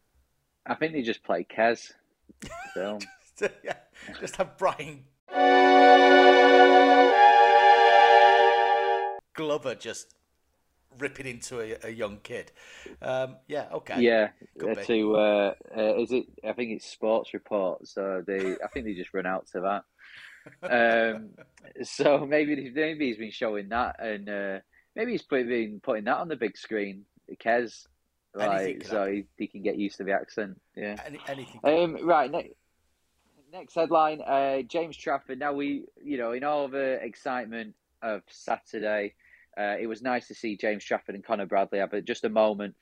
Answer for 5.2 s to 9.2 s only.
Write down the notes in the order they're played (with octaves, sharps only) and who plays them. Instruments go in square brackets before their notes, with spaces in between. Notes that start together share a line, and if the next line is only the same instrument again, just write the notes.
[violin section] C#4 F#4 B4 D5 F#5
G4 A#4 D5 F5 G#5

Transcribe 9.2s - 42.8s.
Glover just ripping into a, a young kid. Um, yeah, okay. Yeah, Could uh, to uh, uh, is it? I think it's Sports Report. So they, I think they just run out to that. Um, so maybe maybe he's been showing that, and uh, maybe he's put, been putting that on the big screen. Kes, Anything like so he, he can get used to the accent. Yeah. Any, anything. Um, right. Ne- next headline: uh, James Trafford. Now we, you know, in all the excitement of Saturday, uh, it was nice to see James Trafford and Conor Bradley have just a moment